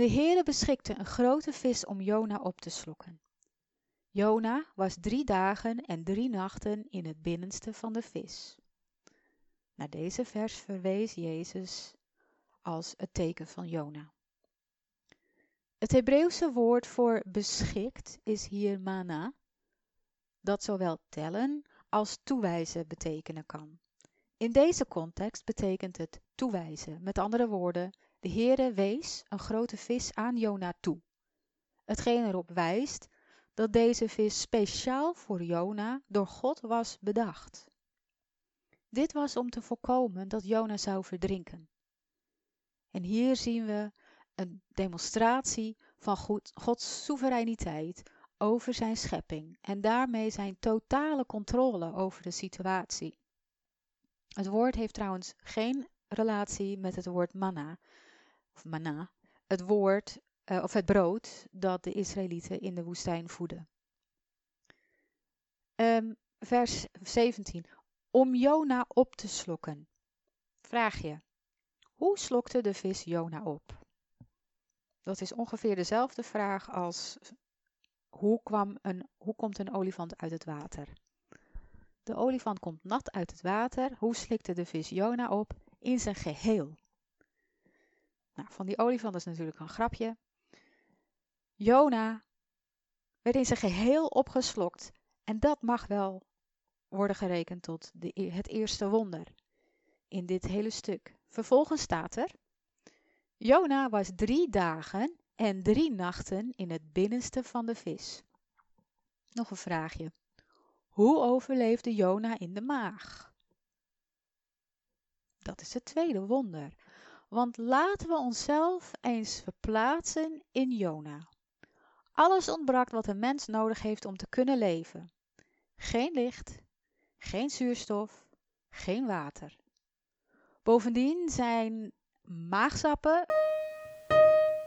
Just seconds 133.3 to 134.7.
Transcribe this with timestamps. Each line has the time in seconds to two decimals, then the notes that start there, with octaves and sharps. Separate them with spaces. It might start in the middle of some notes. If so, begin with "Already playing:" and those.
Already playing: D#5
134.11 D#5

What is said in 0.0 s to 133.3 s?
de Heere beschikte een grote vis om Jona op te slokken. Jona was drie dagen en drie nachten in het binnenste van de vis. Naar deze vers verwees Jezus als het teken van Jona. Het Hebreeuwse woord voor beschikt is hier mana, dat zowel tellen als toewijzen betekenen kan. In deze context betekent het toewijzen. Met andere woorden, de Heere wees een grote vis aan Jona toe. Hetgeen erop wijst dat deze vis speciaal voor Jona door God was bedacht. Dit was om te voorkomen dat Jona zou verdrinken. En hier zien we een demonstratie van Gods soevereiniteit over zijn schepping en daarmee zijn totale controle over de situatie. Het woord heeft trouwens geen relatie met het woord manna, of manna, het woord uh, of het brood dat de Israëlieten in de woestijn voeden. Um, vers 17. Om Jona op te slokken. Vraag je, hoe slokte de vis Jona op? Dat is ongeveer dezelfde vraag als hoe, kwam een, hoe komt een olifant uit het water? De olifant komt nat uit het water. Hoe slikte de vis Jona op? In zijn geheel. Nou, van die olifant is natuurlijk een grapje. Jona werd in zijn geheel opgeslokt. En dat mag wel worden gerekend tot de, e-, het eerste wonder in dit hele stuk. Vervolgens staat er: Jona was drie dagen en drie nachten in het binnenste van de vis. Nog een vraagje. Hoe overleefde Jona in de maag? Dat is het tweede wonder. Want laten we onszelf eens verplaatsen in Jona. Alles ontbrak wat een mens nodig heeft om te kunnen leven. Geen licht, geen zuurstof, geen water. Bovendien zijn maagzappen,